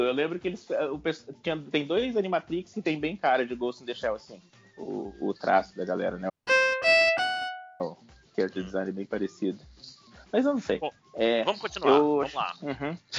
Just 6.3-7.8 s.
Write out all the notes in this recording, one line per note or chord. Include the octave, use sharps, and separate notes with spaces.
C5
E5
F#5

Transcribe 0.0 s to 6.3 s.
Eu lembro que eles. O, tinha, tem dois Animatrix que tem bem cara de Ghost in the Shell, assim. O, o traço da galera, né?